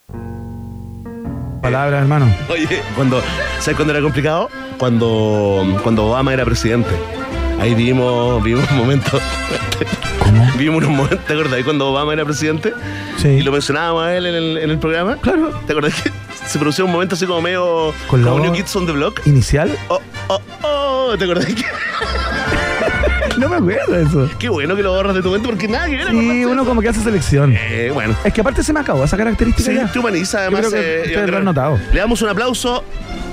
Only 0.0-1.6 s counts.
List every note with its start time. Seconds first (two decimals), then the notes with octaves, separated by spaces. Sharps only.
0.09 F#1 A#2
1.06 A#3
1.25 B1 E2 C#3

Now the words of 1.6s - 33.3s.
palabras, hermano. Oye, cuando, ¿sabes cuándo era complicado? Cuando, cuando Obama era presidente. Ahí vimos, vimos un momento, ¿Cómo? vimos unos momentos, ¿te acordás? Cuando Obama era presidente Sí. y lo mencionábamos a él en el, en el programa. Claro. ¿Te acordás que se produció un momento así como medio Con la como New Kids on the Block? ¿Inicial? Oh, oh, oh, ¿te acordás? que- No me acuerdo de eso. Qué bueno que lo borras de tu mente porque nada que ver. Sí, uno como que hace selección. Eh, bueno. Es que aparte se me acabó esa característica Sí, ya. te humaniza además. creo que eh, ustedes Iván lo han notado. Le damos un aplauso